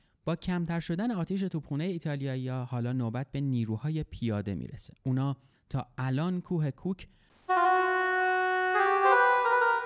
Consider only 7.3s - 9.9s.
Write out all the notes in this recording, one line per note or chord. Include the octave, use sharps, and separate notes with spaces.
F#4
F4
F#4
G#4
G4
C5
B4
A#4
B4
A#4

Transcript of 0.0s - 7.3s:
با کمتر شدن آتش توپخونه ایتالیایی ها حالا نوبت به نیروهای پیاده می‌رسه. اونا تا الان کوه کوک